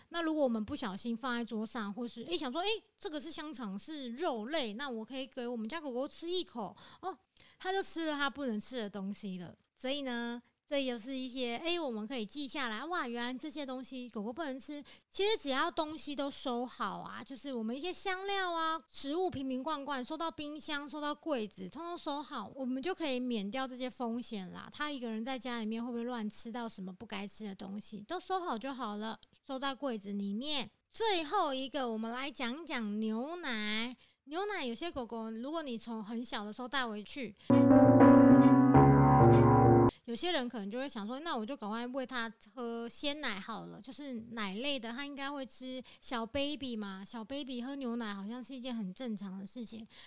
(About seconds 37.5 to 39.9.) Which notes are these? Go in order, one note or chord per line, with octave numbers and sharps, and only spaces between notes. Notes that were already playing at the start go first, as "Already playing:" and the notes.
Already playing: A#2 B3 C#4
C4 D4
A#2
B3 C#4
C3
C#2
A#2
A#2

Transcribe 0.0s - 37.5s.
那如果我们不小心放在桌上，或是诶想说诶这个是香肠是肉类，那我可以给我们家狗狗吃一口哦，它就吃了它不能吃的东西了。所以呢。这也是一些哎，我们可以记下来哇！原来这些东西狗狗不能吃。其实只要东西都收好啊，就是我们一些香料啊、食物瓶瓶罐罐收到冰箱、收到柜子，通通收好，我们就可以免掉这些风险啦。他一个人在家里面会不会乱吃到什么不该吃的东西？都收好就好了，收到柜子里面。最后一个，我们来讲讲牛奶。牛奶有些狗狗，如果你从很小的时候带回去，